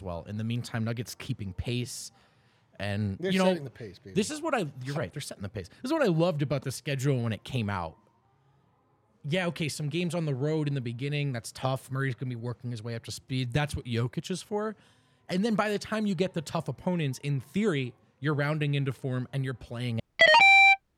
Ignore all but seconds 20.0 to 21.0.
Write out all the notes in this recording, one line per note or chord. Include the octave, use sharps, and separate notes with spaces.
E5
D#5
A#5
G5